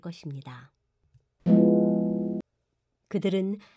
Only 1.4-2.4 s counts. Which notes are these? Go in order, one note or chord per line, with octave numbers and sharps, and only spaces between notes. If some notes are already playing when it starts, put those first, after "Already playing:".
F3 G#3 B3 E4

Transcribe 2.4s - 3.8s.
그들은